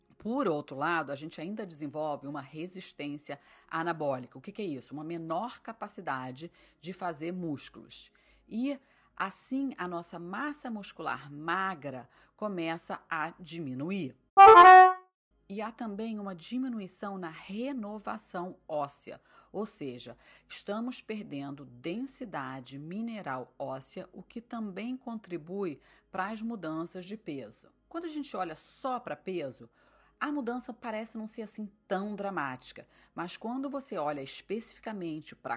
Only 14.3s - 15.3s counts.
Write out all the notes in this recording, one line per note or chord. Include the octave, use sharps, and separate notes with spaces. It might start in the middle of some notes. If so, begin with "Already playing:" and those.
G4
A4
F4
F#4